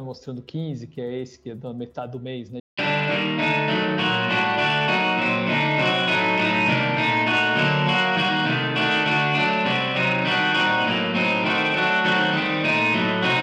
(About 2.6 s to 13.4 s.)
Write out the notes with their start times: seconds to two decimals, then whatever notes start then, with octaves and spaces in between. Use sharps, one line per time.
2.79 D3 G3 D4
3.09 D#3 G3 A#3
3.39 D3 A3 D#4
3.68 D#3 F#3 A3
3.98 A#2 F#3 A#3 F#4
4.28 A2 G3 D4 F#4
4.58 D3 A3 D4 F#4
4.88 F#3 A#3 D#4 F#4
5.17 A#2 F#3 C4
5.47 D3 A3 D#4
5.78 C3 F#3 C4 F#4
6.07 A2 F#3 A3 D#4
6.37 A2 F#3 A3 C4 D#4
6.67 C3 D#3 G3 A#3 D4
6.96 A#2 A3 D#4
7.26 A#2 A3 D#4 F#4
7.56 D3 F#3 A#3 D4
7.86 F#3 A#3 F#4
8.16 D#3 G3 A#3 F#4
8.45 C3 D#3 A3
8.76 D#3 A3 D4 F#4
9.06 D3 A3 D4 F#4
9.35 F#3 A3 D4
9.65 C3 G3 C4 F#4
9.95 C3 F#3 C4 D#4
10.24 D#3 G3 D4 F#4
10.54 A#2 G3 C4 D#4 F#4
10.85 A2 F#3 A#3
11.14 A2 F#3 C4 D#4
11.44 D#3 A3 C4 F#4
11.74 F#3 A3 D4 F#4
12.04 D#3 F#3 A3 C4 F#4
12.33 D#3 G3 C4
12.64 A#2 A3 D#4
12.94 A2 F#3 A3
13.22 C3 F#3 C4 D#4 F#4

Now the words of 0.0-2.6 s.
mostrando 15, que é esse que é da metade do mês, né,